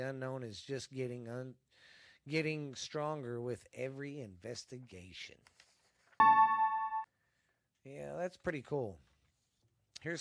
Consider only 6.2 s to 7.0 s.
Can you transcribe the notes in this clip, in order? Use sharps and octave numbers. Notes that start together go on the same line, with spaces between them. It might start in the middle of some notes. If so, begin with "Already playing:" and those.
Already playing: A5 C#6